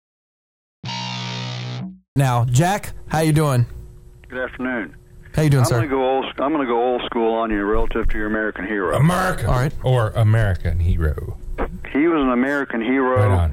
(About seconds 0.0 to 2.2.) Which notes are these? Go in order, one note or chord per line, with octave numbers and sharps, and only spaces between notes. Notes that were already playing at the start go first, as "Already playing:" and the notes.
B1 A#5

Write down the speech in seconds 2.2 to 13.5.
now. Jack, how you doing? Good afternoon. How you doing, I'm sir? Gonna go old, I'm going to go old school on you relative to your American hero. America. All right. Or American hero. He was an American hero on.